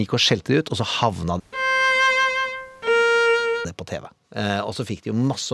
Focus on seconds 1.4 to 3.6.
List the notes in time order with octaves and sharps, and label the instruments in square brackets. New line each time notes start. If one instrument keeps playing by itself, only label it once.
[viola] C5
A#4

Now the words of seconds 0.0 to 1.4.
gikk og skjelte det ut, og så havna